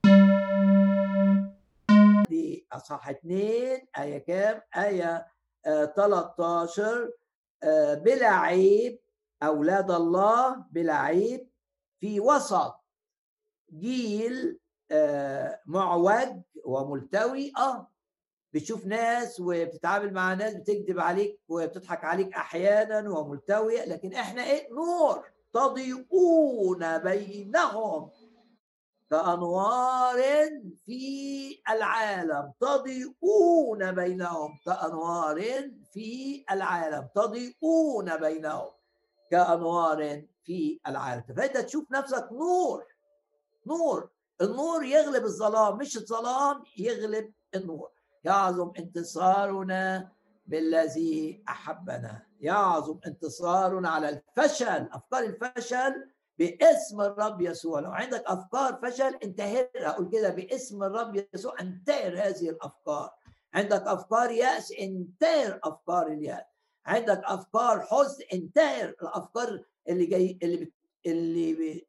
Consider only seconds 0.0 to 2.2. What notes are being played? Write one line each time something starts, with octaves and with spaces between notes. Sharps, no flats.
G3
G#3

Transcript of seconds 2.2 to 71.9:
دي أصحاح اثنين آية كام؟ آية آه 13 آه بلا عيب أولاد الله بلا عيب. في وسط جيل آه معوج وملتوي. آه بتشوف ناس وبتتعامل مع ناس بتكذب عليك وبتضحك عليك أحيانا وملتوية لكن إحنا إيه؟ نور تضيئون بينهم كأنوار في العالم تضيئون بينهم كأنوار في العالم تضيئون بينهم كأنوار في العالم. فأنت تشوف نفسك نور نور النور يغلب الظلام مش الظلام يغلب النور. يعظم انتصارنا بالذي أحبنا يعظم انتصارنا على الفشل أفكار الفشل باسم الرب يسوع. لو عندك أفكار فشل انتهرها قول كده باسم الرب يسوع انتهر هذه الأفكار. عندك أفكار يأس انتهر افكار اليأس. عندك أفكار حزن انتهر الافكار اللي جاي اللي اللي